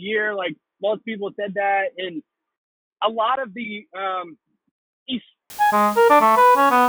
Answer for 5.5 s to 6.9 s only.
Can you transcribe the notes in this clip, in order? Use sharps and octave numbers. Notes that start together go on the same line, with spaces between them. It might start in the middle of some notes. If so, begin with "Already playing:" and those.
G#5
G#3
A#4
D4
A3
B4
C#4
B3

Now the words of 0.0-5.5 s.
year, like most people said that and a lot of the um he's